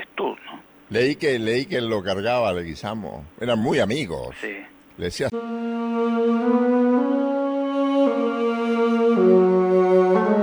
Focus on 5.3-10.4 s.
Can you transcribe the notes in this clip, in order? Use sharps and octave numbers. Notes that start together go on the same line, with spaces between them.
A#3
B3
C#4
A#3
F#3
A3
G#3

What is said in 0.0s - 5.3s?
estudios, ¿no? Leí que, leí que lo cargaba a Leguizamo. Eran muy amigos. Sí. Le decía